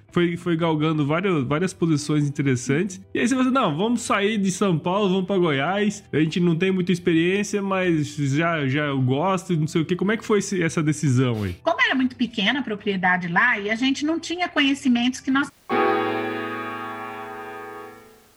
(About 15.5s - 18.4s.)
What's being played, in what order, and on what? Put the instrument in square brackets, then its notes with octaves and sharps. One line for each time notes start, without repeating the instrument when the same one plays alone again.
[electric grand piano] A2 B3 F#4 G#4 G5 C#6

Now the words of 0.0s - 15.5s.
Foi, foi galgando várias, várias posições interessantes. E aí você fala, não, vamos sair de São Paulo, vamos para Goiás. A gente não tem muita experiência, mas já, já eu gosto, não sei o que. Como é que foi esse, essa decisão aí? Como era muito pequena a propriedade lá e a gente não tinha conhecimentos que nós